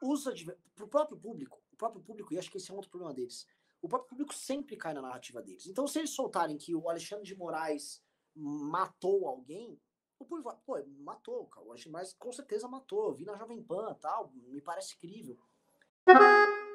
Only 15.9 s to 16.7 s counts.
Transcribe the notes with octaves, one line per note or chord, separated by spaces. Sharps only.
F#4
C4
G#4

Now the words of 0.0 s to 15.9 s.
para o próprio público, próprio público, e acho que esse é um outro problema deles, o próprio público sempre cai na narrativa deles. Então, se eles soltarem que o Alexandre de Moraes matou alguém, o público fala, pô, matou, cara. o Alexandre de Moraes com certeza matou, vi na Jovem Pan tal, me parece crível.